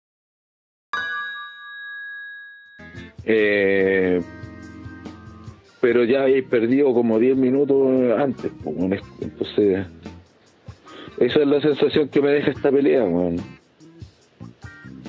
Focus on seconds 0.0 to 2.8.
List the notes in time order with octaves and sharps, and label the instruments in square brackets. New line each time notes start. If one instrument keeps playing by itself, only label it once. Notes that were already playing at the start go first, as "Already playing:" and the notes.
[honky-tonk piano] D6 F#6 [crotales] G#6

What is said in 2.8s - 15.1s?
eh, pero ya habéis perdido como 10 minutos antes. bueno, es- entonces, esa es la sensación que me deja esta pelea. weón.